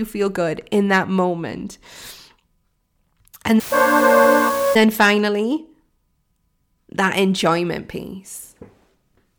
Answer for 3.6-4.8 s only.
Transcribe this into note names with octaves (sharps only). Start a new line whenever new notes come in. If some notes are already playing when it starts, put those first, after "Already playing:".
A#3 D4 C5 C#5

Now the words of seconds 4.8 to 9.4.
then finally, that enjoyment piece.